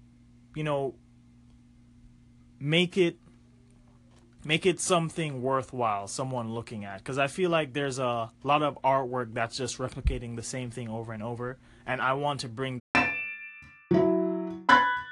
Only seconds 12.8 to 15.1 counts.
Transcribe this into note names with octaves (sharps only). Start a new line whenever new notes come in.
A6 D7 E7
F#3 E4
B5 F#6 G#6 A6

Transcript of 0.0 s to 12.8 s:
you know make it make it something worthwhile someone looking at because i feel like there's a lot of artwork that's just replicating the same thing over and over and I want to bring